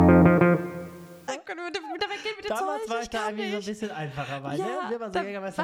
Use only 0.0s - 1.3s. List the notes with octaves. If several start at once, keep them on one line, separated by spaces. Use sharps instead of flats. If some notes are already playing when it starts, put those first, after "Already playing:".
Already playing: F2 D#4
F3
F3
F3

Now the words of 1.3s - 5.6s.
ja, können wir bitte weggehen mit dem Damals Zeug? war ich da irgendwie so ein bisschen einfacher, weil ja, ne, wir waren so Jägermeister